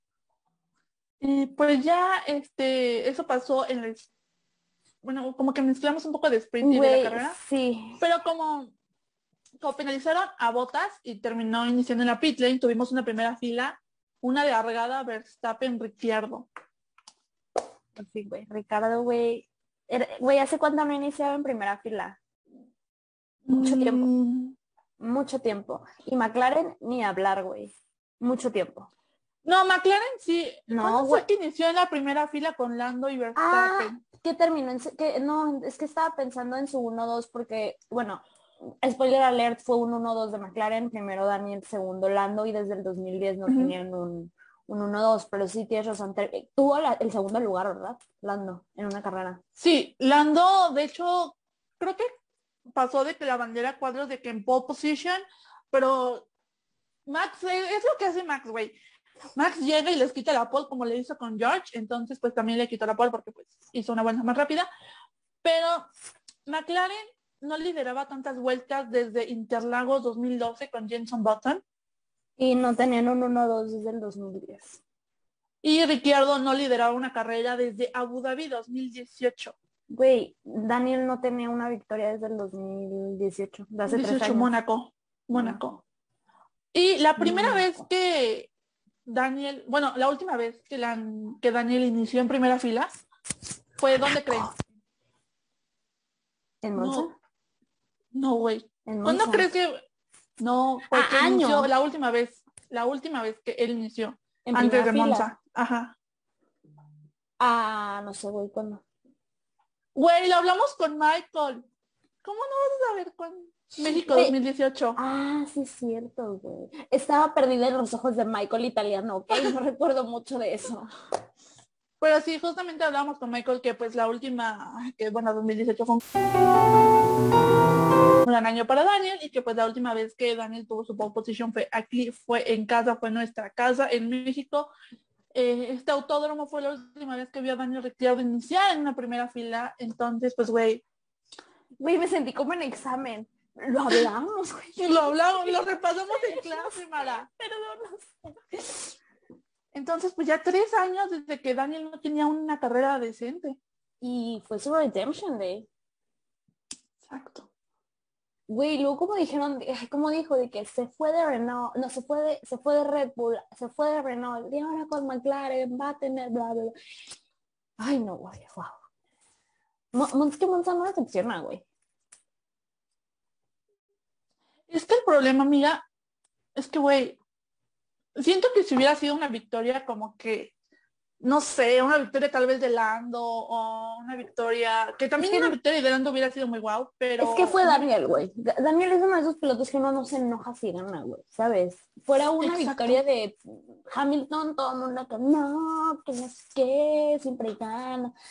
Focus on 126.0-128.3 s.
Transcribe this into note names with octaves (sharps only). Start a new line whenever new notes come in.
B2 G4 G5
B2
F#4 F#5
B2
B2 A4 A5
B2 A4 A5
B2
B2
B2
E3 A#4 A#5
C3
E3
C3
E3 C5 C6
C3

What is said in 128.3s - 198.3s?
gran año para Daniel y que pues la última vez que Daniel tuvo su pole position fue aquí, fue en casa, fue en nuestra casa en México. Eh, este autódromo fue la última vez que vio a Daniel Ricciardo iniciar en una primera fila. Entonces, pues güey, Güey, me sentí como en examen. Lo hablamos, güey. lo hablamos, lo repasamos en clase, Mara. Perdón. Entonces, pues ya tres años desde que Daniel no tenía una carrera decente. Y fue su Redemption Day. Exacto. Güey, luego como dijeron, como dijo, de que se fue de Renault, no, se fue de, se fue de Red Bull, se fue de Renault, y ahora con McLaren va a tener bla, bla, bla. Ay, no, güey, wow. Mo- Mon- es que Monza no decepciona, güey. Es que el problema, amiga, es que, güey, siento que si hubiera sido una victoria como que no sé, una victoria tal vez de Lando o una victoria, que también Es que una victoria de Lando hubiera sido muy guau, pero... Es que fue Daniel, güey. Da- Daniel es uno de esos pilotos que uno no se enoja si gana, güey, ¿sabes? Fuera una Exacto. victoria de Hamilton, todo el mundo que no, que no sé qué, siempre gana.